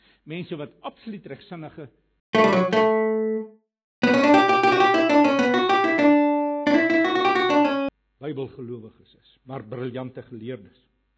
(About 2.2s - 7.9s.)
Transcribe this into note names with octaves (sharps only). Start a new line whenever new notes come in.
A3
G3
F#3
A3
B3
C#4
D4
G4
G4
G4
F#4
G4
E4
D4
C#4
B3
F#4
G4
E4
D4
D4
E4
E4
F#4
F#4
G4
F#4
D4
C#4